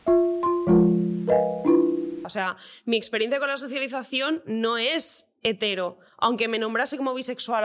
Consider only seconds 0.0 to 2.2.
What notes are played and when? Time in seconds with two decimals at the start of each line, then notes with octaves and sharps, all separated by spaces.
0.07 F4 E5
0.43 F4 C6
0.67 F3 G#3 F4 A#4
1.28 A#4 B4 D#5 F5 G#5
1.65 D4 E4 F4 B4